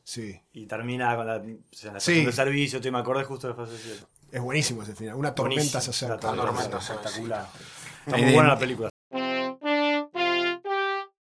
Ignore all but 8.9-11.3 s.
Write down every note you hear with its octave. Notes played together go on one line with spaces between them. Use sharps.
C3 F3 C4
D4
C3 F3 F4
G4